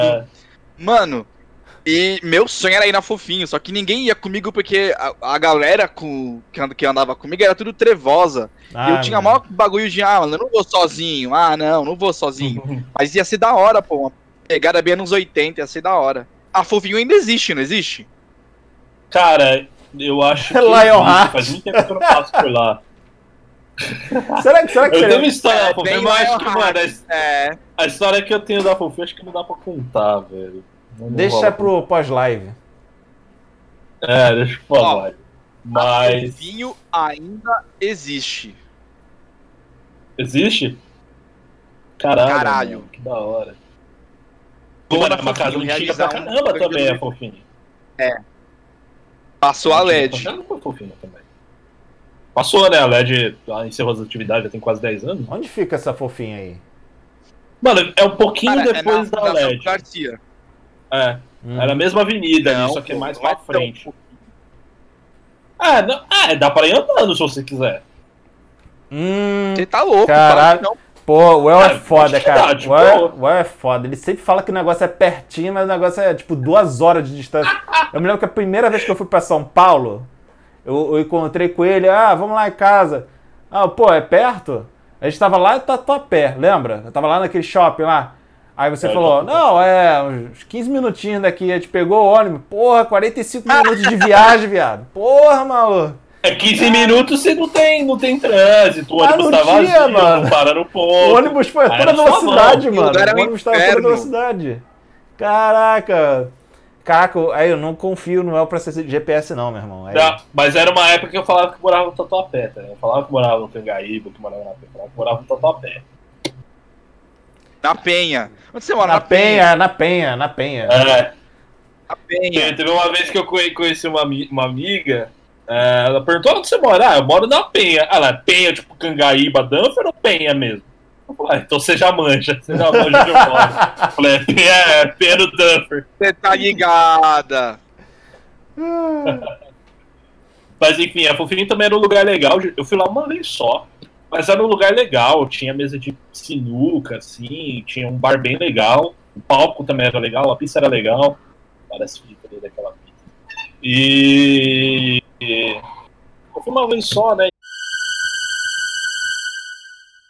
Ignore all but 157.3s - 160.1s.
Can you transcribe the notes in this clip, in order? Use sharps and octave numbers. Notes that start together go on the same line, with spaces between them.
F#6 G6